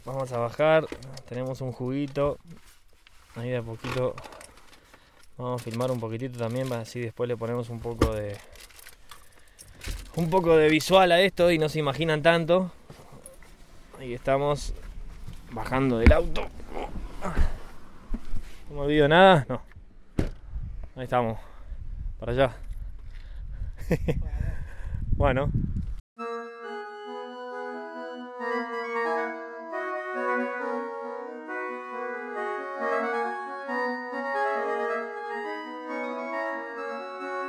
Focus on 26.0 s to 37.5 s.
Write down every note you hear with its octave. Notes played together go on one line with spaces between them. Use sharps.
A#3 E6
A#3
G#4 F#6
G#4
B3
B3
G#4
E4
B3
B3
A#3 A#5
B5
A#3
B5
A#3 C#6
A#5
E4 G#5
F#5
A#3
E4
F#4 D#5
F#4 D#5
B3 C#5
B4
B3 C#5
B4
C#4 A#4
C#4
B3
D#4
F#4 B4
B3
A#3
G#4
F#4 D#5
C#4
A#3 D#5
E5
A#3 F#5
G#5
F#4
C#4
B3 A#5
B3
C#4 A#5
A#5
G#4 G#5
E5
A#3 D#5
D#5
A#3 D#5
E5
G#4
G#5
G#4
A#5
D#4 B5
B3
C#4 C#6
D#6
E4
C#6
C#4 A#5
A#3
C#4 E6
F#4
C#4 E6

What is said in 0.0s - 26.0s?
Vamos a bajar. Tenemos un juguito. Ahí de a poquito Vamos a filmar un poquitito también, así después le ponemos un poco de un poco de visual a esto y no se imaginan tanto. Ahí estamos bajando del auto. ¿No me olvido nada? No. Ahí estamos. Para allá. bueno.